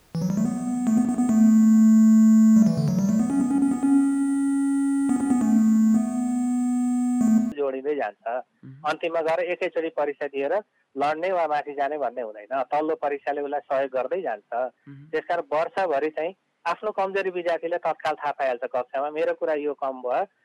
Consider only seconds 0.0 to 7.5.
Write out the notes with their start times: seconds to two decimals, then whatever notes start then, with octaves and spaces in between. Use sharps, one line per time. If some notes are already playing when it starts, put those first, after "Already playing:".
0.15 E3
0.22 F#3
0.30 G3
0.37 A3
0.45 B3
0.87 A3
0.97 B3
1.08 B3
1.19 B3
1.29 A3
2.56 G3
2.66 E3
2.77 D3
2.88 F#3
2.99 G3
3.09 A3
3.19 B3
3.30 C#4
3.40 B3
3.51 C#4
3.61 C#4
3.71 B3
3.83 C#4
5.09 B3
5.20 C#4
5.30 B3
5.41 A3
5.94 B3
7.21 A3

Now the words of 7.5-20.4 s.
जोडिँदै जान्छ। अन्तिममा गएर एकैचोटि परीक्षा दिएर लड्ने वा माथि जाने भन्ने हुँदैन। तल्लो परीक्षाले उसलाई सहयोग गर्दै जान्छ। त्यसकारण वर्षभरि चाहिँ आफ्नो कमजोरी विद्यार्थीले तत्काल थाहा पाइहाल्छ कक्षामा मेरो कुरा यो कम भयो